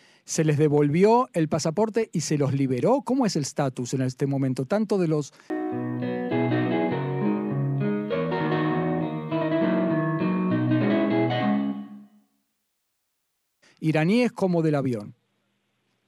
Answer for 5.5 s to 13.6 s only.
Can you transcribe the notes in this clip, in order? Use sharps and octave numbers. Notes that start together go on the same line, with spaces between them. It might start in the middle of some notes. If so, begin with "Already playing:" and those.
Already playing: D#4 F#4
B2
F#3 B3
B2 E4 G#4
D#4 F#4
F#3 B3
E4 G#4
C#3 F#4 A#4
G#3 D#4
C#3
G#3 D#4
E2 A#4 C#5
F#4 A#4
D#3 A#3
D#4 F#4
E2
D#3 A#3
D#3 E4
D#4
E4
F#3 A#3 D#4
D#3
F#3 A#3 D#4
B2 D#4
D#4
G#3 C#4 F#4
E4
B2 E4 G#4
D#5 F#5
G#3 C#4